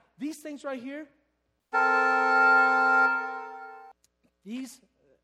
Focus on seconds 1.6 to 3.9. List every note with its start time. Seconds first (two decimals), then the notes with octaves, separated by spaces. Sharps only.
1.73 C4 A4 A#4 A5